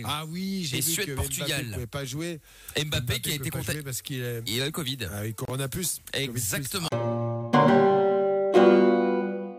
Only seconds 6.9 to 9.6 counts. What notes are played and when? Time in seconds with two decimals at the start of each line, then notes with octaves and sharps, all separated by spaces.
6.92 A#2
7.53 C#2 B2 D3 A#3 F#5 C6
7.68 G3
8.54 G3 B3 F4 F#4